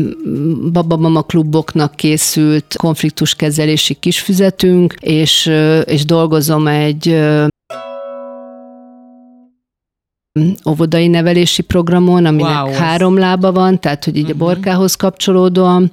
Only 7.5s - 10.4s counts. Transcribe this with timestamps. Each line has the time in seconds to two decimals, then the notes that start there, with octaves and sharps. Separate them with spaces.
7.70 B3 C#5 E5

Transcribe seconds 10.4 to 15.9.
óvodai nevelési programon, aminek wow. három lába van, tehát hogy így uh-huh. a mhm. borkához kapcsolódóan.